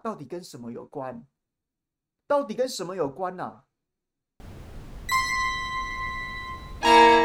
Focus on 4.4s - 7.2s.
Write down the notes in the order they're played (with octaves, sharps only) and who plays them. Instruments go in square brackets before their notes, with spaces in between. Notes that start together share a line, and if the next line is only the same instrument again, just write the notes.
[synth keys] C6 B6
[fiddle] A#3 E4 [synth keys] G#5 A#5 C#7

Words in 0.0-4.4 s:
到底跟什么有关？到底跟什么有关呢、啊？